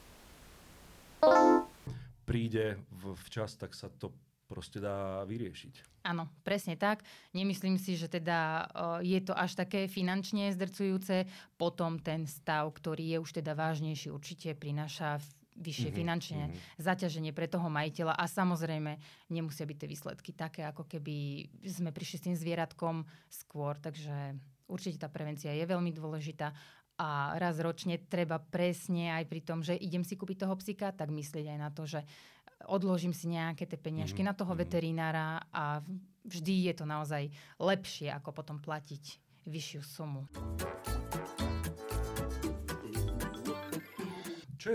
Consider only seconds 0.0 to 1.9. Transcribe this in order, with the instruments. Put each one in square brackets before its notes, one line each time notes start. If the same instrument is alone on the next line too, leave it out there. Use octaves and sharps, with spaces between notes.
[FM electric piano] D#4
C4
F4
A4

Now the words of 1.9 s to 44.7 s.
príde v, včas, tak sa to proste dá vyriešiť. Áno, presne tak. Nemyslím si, že teda je to až také finančne zdrcujúce. Potom ten stav, ktorý je už teda vážnejší, určite prináša vyššie mm-hmm, finančné mm-hmm. zaťaženie pre toho majiteľa a samozrejme nemusia byť tie výsledky také, ako keby sme prišli s tým zvieratkom skôr, takže určite tá prevencia je veľmi dôležitá a raz ročne treba presne aj pri tom, že idem si kúpiť toho psika, tak myslieť aj na to, že odložím si nejaké tie peniažky mm-hmm. na toho mhm. veterinára a vždy je to naozaj lepšie, ako potom platiť vyššiu sumu. Čo